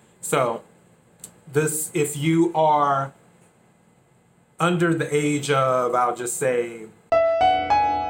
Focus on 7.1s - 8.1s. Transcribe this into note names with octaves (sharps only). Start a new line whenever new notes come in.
E5
F#5
G#5